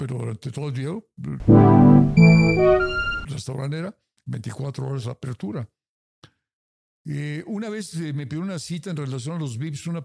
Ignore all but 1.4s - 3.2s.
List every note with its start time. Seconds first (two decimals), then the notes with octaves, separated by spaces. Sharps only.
1.47 A2 D3 G3 B3 E4 G4
2.17 A2 E3 A3 D7
2.56 F#4 D#5
2.80 F6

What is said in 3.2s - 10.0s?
restaurante era 24 horas de apertura. Eh, una vez eh, me pidió una cita en relación a los VIPs una